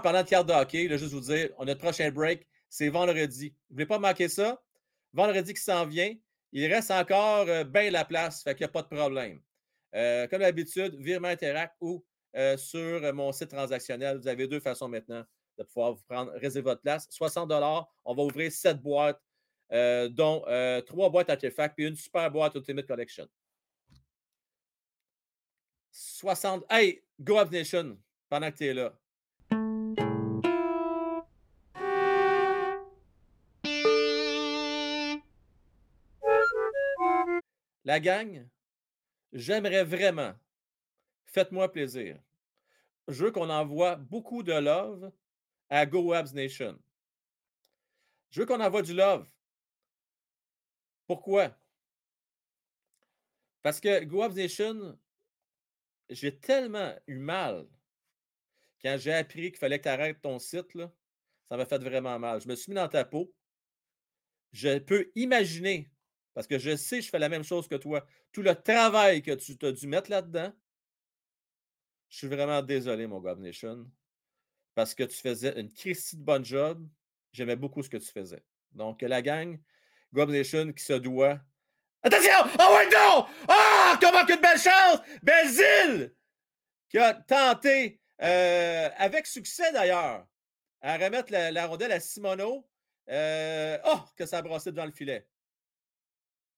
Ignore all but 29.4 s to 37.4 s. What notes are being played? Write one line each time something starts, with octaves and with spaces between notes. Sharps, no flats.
A3
C2 A2 C3 G#4
E4 F4
F#4 G4
D4
A4
A4 A#4 C#5 G#5
F6
G4 A4 B4
C#5
E4 F4 F#5 C6
F4